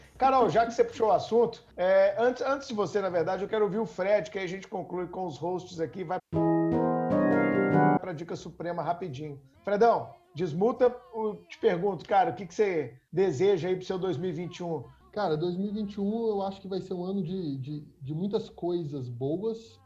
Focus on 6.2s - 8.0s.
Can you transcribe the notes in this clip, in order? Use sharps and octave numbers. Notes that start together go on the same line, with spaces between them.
E3 E4 G#4 D#5
B3 A#4 C5
C3 G3 B3 D4 C#5 D#5
A#4 F5
G3 G4
D#3 F#3 D4 G#4 B4 F#5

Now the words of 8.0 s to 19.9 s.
para a Dica Suprema rapidinho. Fredão, desmuta, eu te pergunto, cara, o que, que você deseja aí para o seu 2021? Cara, 2021 eu acho que vai ser um ano de, de, de, muitas coisas boas,